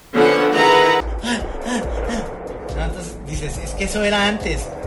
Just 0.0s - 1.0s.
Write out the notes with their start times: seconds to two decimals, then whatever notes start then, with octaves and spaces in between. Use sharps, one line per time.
0.13 D3 F3 B3 C#4 A4 F#5
0.52 D#3 E4 G#4 B4 F#5 A#5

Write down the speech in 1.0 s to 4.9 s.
Ah, ah, ah. No, entonces dices, es que eso era antes.